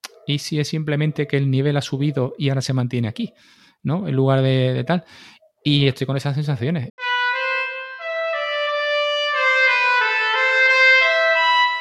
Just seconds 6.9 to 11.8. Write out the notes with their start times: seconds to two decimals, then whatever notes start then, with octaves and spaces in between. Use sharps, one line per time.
6.99 B4
7.33 C5
8.00 E5
8.33 D5
8.67 D5
9.34 C5
9.67 B4
10.01 A4
10.34 C5
10.68 C5
11.01 E5
11.35 B5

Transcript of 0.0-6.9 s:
¿Y si es simplemente que el nivel ha subido y ahora se mantiene aquí? ¿No? En lugar de, tal. Y estoy con esas sensaciones.